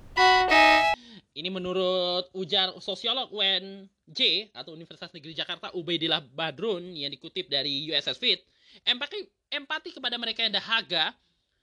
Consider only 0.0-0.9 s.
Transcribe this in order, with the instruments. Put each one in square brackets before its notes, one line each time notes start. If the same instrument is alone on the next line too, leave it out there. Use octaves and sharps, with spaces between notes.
[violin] F#4 [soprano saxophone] B5
[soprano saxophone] D#4 [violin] E5 G#5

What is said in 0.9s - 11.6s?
Ini menurut ujar sosiolog UNJ atau Universitas Negeri Jakarta Ubaidillah Badrun yang dikutip dari USS Fit, empati, empati kepada mereka yang dahaga